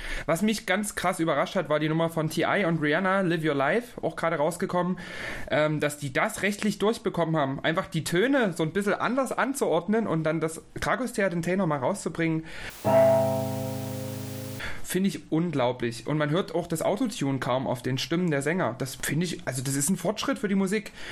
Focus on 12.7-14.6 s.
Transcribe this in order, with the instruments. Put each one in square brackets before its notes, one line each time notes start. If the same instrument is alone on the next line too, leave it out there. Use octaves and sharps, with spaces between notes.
[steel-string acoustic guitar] G#2 C3 E5 G5 A#5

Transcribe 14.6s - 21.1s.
finde ich unglaublich. Und man hört auch das Autotune kaum auf den Stimmen der Sänger. Das finde ich, also das ist ein Fortschritt für die Musik.